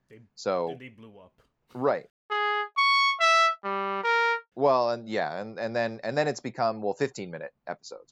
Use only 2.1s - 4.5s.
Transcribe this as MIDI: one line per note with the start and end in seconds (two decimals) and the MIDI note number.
2.30 2.62 68
2.77 3.11 85
3.20 3.48 76
3.64 4.01 55
4.03 4.34 70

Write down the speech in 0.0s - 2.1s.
They So they blew up. Right.